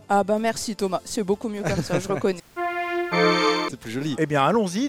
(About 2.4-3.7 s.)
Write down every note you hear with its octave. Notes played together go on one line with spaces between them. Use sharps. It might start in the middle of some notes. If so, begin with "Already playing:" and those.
F4
F3 D#4 A4 C6 D6 C#7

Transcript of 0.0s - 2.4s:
Ah bah merci Thomas, c'est beaucoup mieux comme ça, je reconnais.